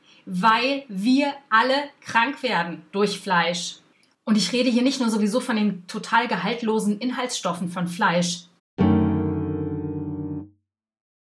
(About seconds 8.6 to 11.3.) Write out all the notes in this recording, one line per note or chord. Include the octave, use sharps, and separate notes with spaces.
F#2 D3 D#3 A3 C#4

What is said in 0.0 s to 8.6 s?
Weil wir alle krank werden durch Fleisch. Und ich rede hier nicht nur sowieso von den total gehaltlosen Inhaltsstoffen von Fleisch